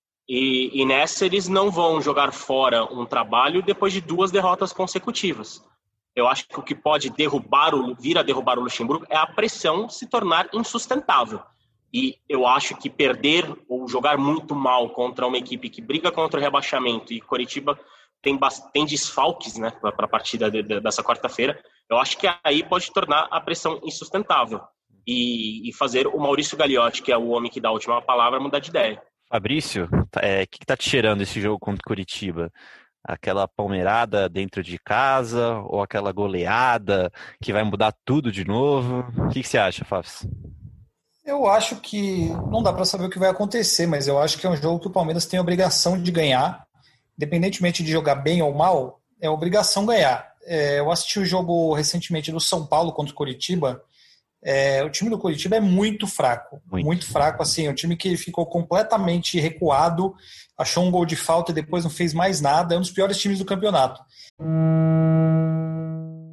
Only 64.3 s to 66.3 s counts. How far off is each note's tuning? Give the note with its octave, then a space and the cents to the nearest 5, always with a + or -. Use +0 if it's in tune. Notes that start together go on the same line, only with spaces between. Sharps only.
E3 -45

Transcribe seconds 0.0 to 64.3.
e, e, nessa eles não vão jogar fora um trabalho depois de duas derrotas consecutivas. Eu acho que o que pode derrubar o, vir a derrubar o Luxemburgo é a pressão se tornar insustentável. E eu acho que perder ou jogar muito mal contra uma equipe que briga contra o rebaixamento e Coritiba tem, tem desfalques né, para a partida de, de, dessa quarta-feira, eu acho que aí pode tornar a pressão insustentável e, e, fazer o Maurício Gagliotti, que é o homem que dá a última palavra, mudar de ideia. Fabrício, o é, que está te cheirando esse jogo contra Curitiba? Aquela palmeirada dentro de casa ou aquela goleada que vai mudar tudo de novo? O que, que você acha, Fafs? Eu acho que não dá para saber o que vai acontecer, mas eu acho que é um jogo que o Palmeiras tem a obrigação de ganhar, independentemente de jogar bem ou mal, é obrigação ganhar. É, eu assisti o jogo recentemente do São Paulo contra o Curitiba. É, o time do Curitiba é muito fraco, muito. muito fraco. Assim, é um time que ficou completamente recuado achou um gol de falta e depois não fez mais nada, é um dos piores times do campeonato.